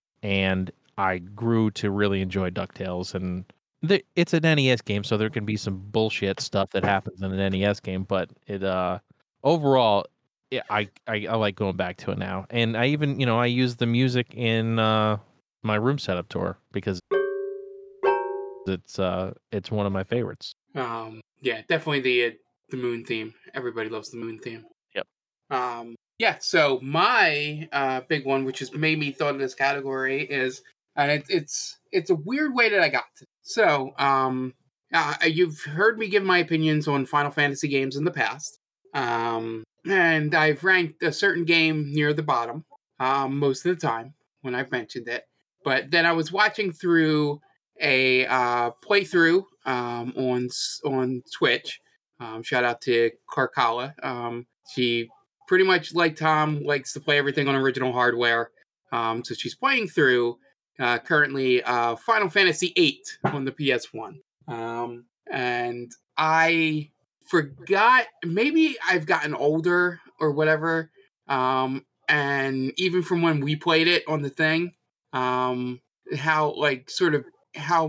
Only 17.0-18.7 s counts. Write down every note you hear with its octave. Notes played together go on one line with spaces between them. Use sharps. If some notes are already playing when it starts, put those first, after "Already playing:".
G4 G#4 C#5
F#4 G4 B4 C#5 G#5 A#5